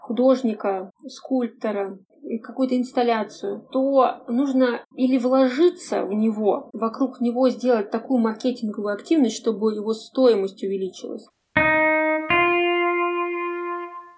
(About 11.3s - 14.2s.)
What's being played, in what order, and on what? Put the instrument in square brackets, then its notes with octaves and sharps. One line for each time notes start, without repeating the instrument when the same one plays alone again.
[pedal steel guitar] D#4
F4